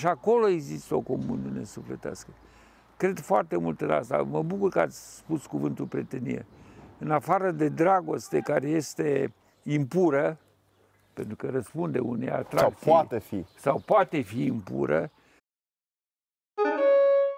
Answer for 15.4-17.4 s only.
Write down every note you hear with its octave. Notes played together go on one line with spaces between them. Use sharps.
G#4
D4
D#4
C#5